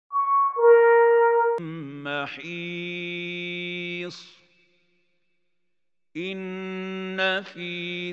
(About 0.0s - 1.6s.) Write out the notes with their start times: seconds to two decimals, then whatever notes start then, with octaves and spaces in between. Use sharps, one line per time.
0.12 C#6
0.57 A#4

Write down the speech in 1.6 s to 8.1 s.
محيص ان في